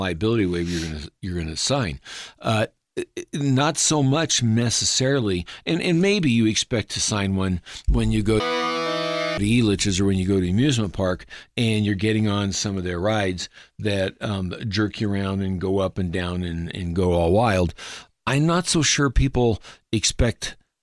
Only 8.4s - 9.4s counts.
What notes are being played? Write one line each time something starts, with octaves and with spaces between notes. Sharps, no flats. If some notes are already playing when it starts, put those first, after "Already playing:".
Already playing: E3 B3
D#4